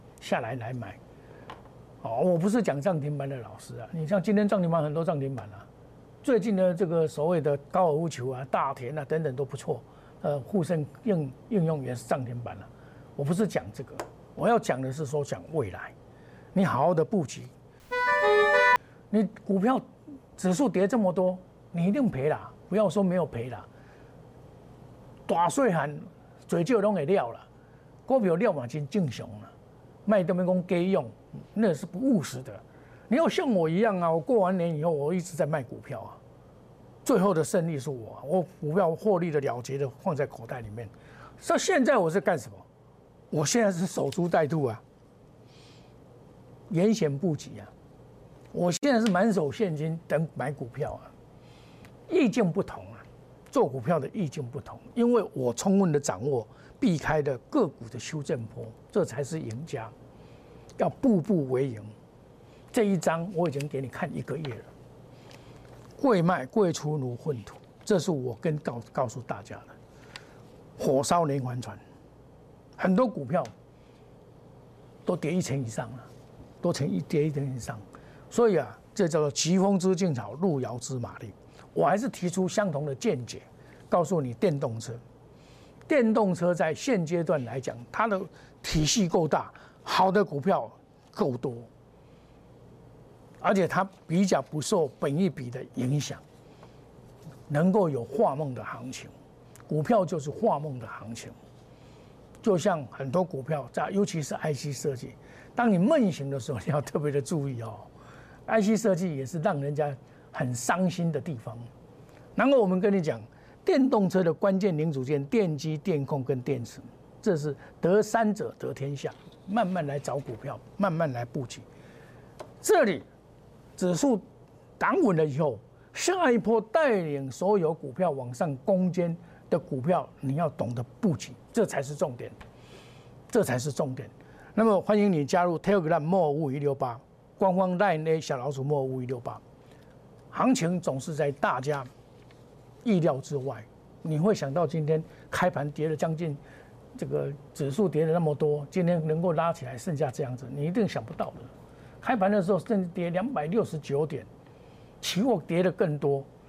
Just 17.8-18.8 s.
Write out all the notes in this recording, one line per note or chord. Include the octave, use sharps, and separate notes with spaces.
B4
D5
G#4
D5
B4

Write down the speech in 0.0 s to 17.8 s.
下来来买。哦，我不是讲涨停板的老师啊。你像今天涨停板很多涨停板啊，最近的这个所谓的高尔夫球啊、大田啊等等都不错。呃，沪深应应用也是涨停板了。我不是讲这个，我要讲的是说讲未来。你好好的布局，